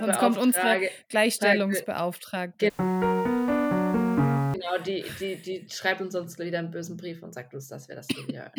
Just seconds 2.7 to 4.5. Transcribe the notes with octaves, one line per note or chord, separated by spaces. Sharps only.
F#3
A#4
B3
D4
F#3
A#3
C#3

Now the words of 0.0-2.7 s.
Sonst kommt unsere Gleichstellungsbeauftragte.